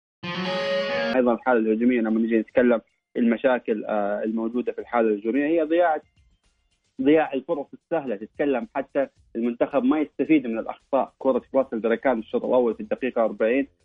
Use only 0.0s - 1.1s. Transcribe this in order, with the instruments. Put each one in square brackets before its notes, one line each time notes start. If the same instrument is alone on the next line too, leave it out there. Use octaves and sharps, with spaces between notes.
[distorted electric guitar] F3
F#3
[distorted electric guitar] G#3 [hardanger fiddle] C#5
[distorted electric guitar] B3
A#3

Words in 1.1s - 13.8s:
أيضا الحاله الهجومية لما نجي نتكلم المشاكل آه الموجودة في الحالة الهجوميه هي ضياع ضياع الفرص السهلة تتكلم حتى المنتخب ما يستفيد من الأخطاء. كرة راس البركان الشوط الأول في الدقيقة 40